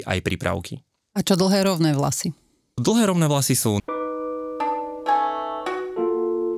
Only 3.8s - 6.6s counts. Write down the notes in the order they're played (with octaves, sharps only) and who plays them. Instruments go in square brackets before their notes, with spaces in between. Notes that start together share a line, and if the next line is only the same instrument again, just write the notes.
[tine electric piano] D#4 B4 D6
[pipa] D4
A3 C#4 G#5
F#4
[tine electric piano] A#3 F4 A4